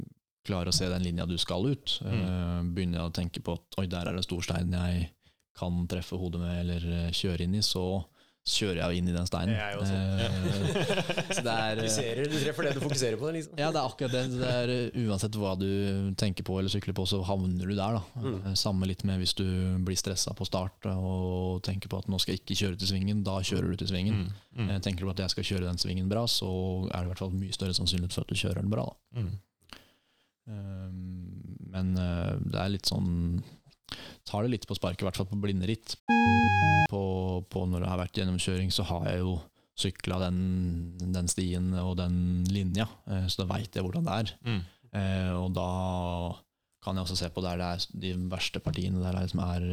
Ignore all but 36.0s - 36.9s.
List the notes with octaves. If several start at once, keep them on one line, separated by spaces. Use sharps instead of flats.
A#3 G#5
G2
G2
D#3